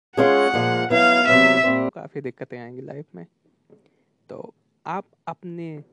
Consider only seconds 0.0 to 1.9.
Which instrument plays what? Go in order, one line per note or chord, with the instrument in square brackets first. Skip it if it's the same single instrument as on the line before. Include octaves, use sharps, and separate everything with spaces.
[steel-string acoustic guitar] G#3 C#4 F4 G#4 [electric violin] F#5
[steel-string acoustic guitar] A#2 F3 G#3
[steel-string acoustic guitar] F#3 B3 E4 [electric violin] F5
[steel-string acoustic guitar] E2 C3 D#3 F#3 B3 [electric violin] E5
[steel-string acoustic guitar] A#2 G3 C4